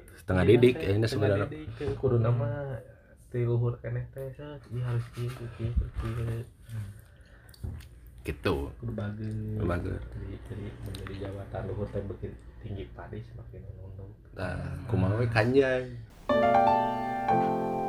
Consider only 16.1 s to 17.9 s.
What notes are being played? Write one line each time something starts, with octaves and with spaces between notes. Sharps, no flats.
B2 A3 D5
F5
G5
A5
C3 F3 A3 G5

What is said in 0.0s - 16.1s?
setengah Iya, didik ya ini sebenarnya. kudu nama ti luhur keneh teh ieu harus kieu kieu kieu gitu. kudu bagus Bagus. jadi jadi menjadi jabatan luhur teh beuki tinggi padi semakin nunduk Nah, kumaha we kanjay.